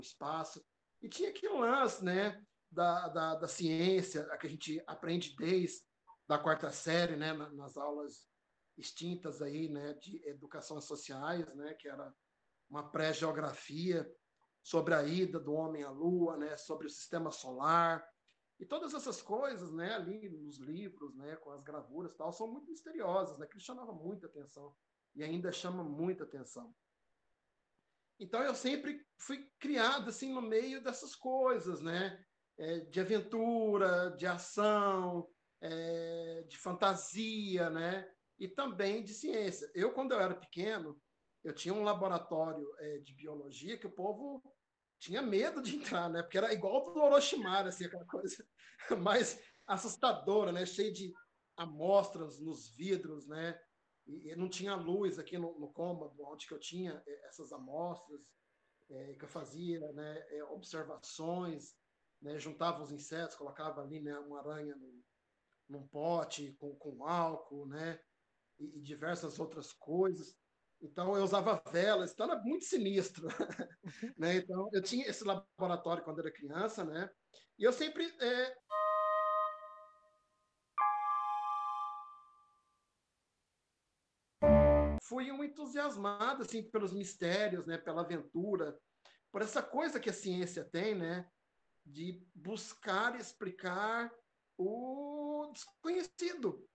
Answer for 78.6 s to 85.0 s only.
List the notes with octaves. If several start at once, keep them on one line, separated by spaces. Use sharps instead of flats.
D#5 C6 D#6
G#5 C6 D6
D2 D4